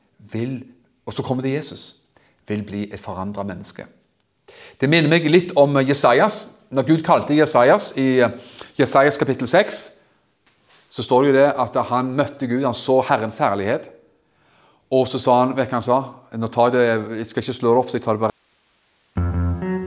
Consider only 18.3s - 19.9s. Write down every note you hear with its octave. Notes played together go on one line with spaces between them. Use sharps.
F2
F2
F#3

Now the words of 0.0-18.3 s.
vil, og så kommer det Jesus, vil bli et forandra menneske. Det minner meg litt om Jesajas. Når Gud kalte Jesajas i eh, Jesajas kapittel 6, så står det jo det at han møtte Gud, han så Herrens herlighet. Og så sa han vet han sa? Nå tar jeg, det, jeg skal ikke slå det opp, så jeg tar det på